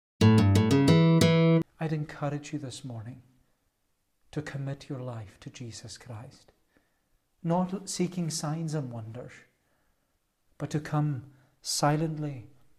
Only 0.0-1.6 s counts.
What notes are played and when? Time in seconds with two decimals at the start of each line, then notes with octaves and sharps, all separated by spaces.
0.21 A2
0.38 G2
0.55 A2
0.71 C#3
0.88 E3
1.21 E3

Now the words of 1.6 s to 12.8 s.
I'd encourage you this morning to commit your life to Jesus Christ not seeking signs and wonders, but to come silently